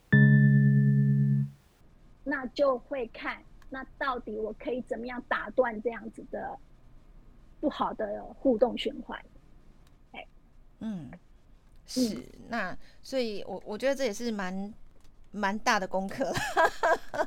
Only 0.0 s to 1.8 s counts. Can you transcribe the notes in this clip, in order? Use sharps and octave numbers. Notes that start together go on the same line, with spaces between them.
C#3 G#3 A6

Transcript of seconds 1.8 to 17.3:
那就会看那到底我可以怎么样打断这样子的不好的互动循环，哎，嗯，是，嗯、那所以我我觉得这也是蛮。蛮大的功课，